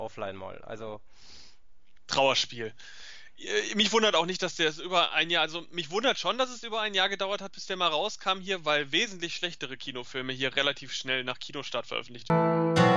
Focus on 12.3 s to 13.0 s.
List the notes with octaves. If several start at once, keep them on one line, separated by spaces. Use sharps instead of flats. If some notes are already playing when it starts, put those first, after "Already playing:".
Already playing: E3 A3 E4
B2 F#3 C4 F#4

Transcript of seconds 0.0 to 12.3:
offline mal. Also. Trauerspiel. Äh, mich wundert auch nicht, dass der es über ein Jahr, also mich wundert schon, dass es über ein Jahr gedauert hat, bis der mal rauskam hier, weil wesentlich schlechtere Kinofilme hier relativ schnell nach Kinostart veröffentlicht